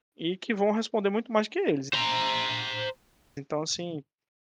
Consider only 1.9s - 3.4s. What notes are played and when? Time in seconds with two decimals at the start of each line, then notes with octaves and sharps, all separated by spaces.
1.93 C5 A#5